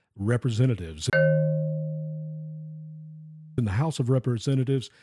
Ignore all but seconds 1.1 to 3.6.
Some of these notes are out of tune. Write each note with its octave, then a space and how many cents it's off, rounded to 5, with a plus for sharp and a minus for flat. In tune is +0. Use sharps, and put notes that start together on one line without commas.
D#3 +0 C5 +45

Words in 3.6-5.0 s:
In the House of Representatives,